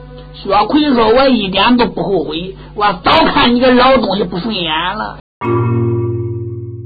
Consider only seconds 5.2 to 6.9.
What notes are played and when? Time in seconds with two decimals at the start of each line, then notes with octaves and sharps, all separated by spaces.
5.41 G2 A#2 A#3 C#4 F4 B5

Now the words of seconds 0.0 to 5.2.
薛奎说：“我一点都不后悔，我早看你个老东西不顺眼了。